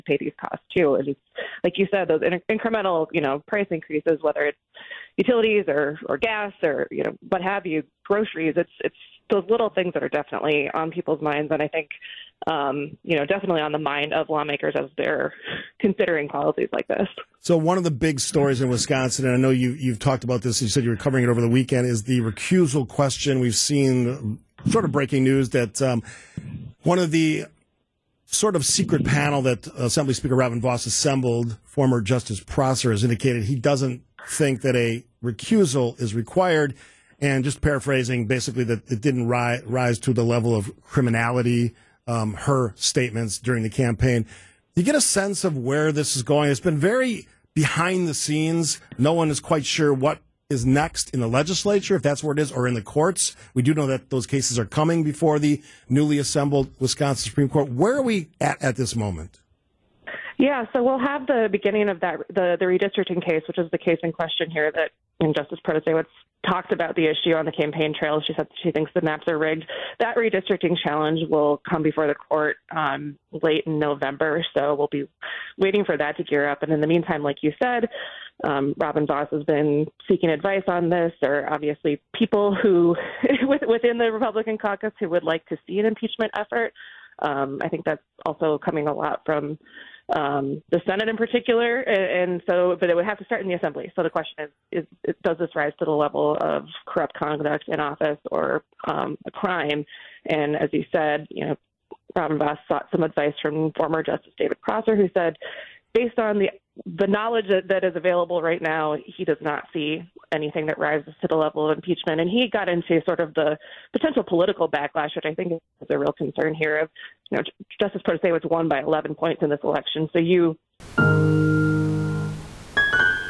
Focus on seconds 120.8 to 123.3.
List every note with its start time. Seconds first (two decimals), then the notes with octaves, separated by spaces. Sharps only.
120.98 G#2 D#3 G#3 F6
122.77 G#6
122.93 F#6
122.99 G6